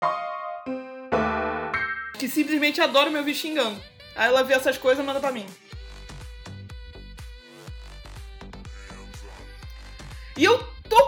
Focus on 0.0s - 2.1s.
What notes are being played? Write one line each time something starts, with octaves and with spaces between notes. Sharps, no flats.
D#5 F5 C6 C#6 D#6
C4
D#2 A3 B4 E5 D6
E6 G6 A#6 C7 C#7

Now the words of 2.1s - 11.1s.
que simplesmente adora me ouvir xingando. Aí ela vê essas coisas e manda pra mim. E eu tô